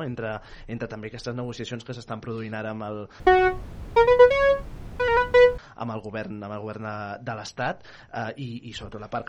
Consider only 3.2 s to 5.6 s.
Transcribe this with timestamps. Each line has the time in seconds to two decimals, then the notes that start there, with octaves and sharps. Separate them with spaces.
3.27 F#4
3.96 A#4
4.07 B4
4.19 B4
4.30 C#5
4.99 B4
5.08 A#4
5.17 B4
5.34 B4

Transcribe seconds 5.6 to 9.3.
amb el govern, amb el govern de, de l'Estat eh, i, i sobretot la part